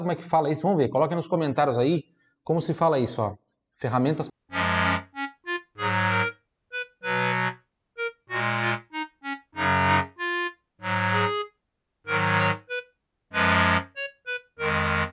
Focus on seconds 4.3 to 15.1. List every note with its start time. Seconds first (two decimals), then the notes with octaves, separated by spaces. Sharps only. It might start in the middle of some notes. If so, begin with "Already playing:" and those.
4.51 F#2 F3 G#3 C#4
4.83 C#4
5.15 C#4
5.46 F4
5.78 G#2 F#3 G#4
6.09 A#4
6.73 B4
7.03 B2 F#3 B4
7.97 A#4
8.30 A#2 G#3 F#4
8.61 F4
8.92 D#4
9.23 C#4
9.55 F#2 C#3 F#3 D#4
9.87 D#4
10.18 F4
10.81 G#2 F#3
11.13 G#4
12.07 G#2 D#3 F#3 A#4
12.39 C#5
12.69 B4
13.33 F#2 F3 G#3 B4
13.96 C#5
14.27 B4
14.59 F2 D#3 G#3 A#4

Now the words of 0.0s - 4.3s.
como é que fala isso? Vamos ver, coloque nos comentários aí como se fala isso, ó. Ferramentas